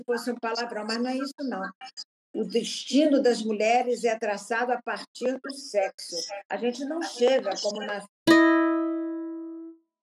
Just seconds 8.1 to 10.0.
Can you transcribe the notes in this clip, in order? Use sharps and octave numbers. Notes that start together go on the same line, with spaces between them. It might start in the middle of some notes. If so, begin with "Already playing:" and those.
E4 D#5